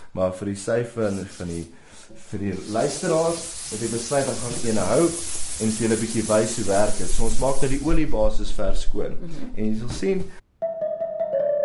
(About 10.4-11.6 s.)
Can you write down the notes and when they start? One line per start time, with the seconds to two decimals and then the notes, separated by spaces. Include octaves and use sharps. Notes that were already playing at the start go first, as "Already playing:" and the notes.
10.62 E5
10.81 D#5
11.01 E5
11.20 E5
11.33 C#5
11.40 D5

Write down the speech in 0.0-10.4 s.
Maar vir die syfe en van die vir die luisteraars het ek besluit om gaan een hou en vir julle 'n bietjie wys hoe werk dit. So ons maak dat die oliebasis vers skoon. Mm -hmm. En jy sal sien